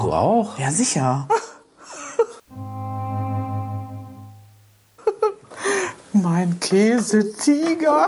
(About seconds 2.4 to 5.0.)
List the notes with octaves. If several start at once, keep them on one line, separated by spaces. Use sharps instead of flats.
G#2 C4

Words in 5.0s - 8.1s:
Mein Käsetiger.